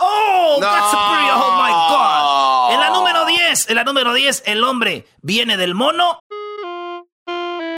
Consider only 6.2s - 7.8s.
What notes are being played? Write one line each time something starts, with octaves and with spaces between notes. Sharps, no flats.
G#4
G#4
F4
F4
E4